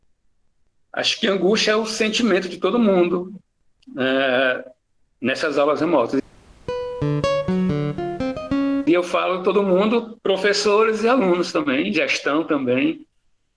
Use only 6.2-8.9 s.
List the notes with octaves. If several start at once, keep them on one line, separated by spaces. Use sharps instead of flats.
B4
D3
C#5
F#3
D3
F4
C4
D#5
C#4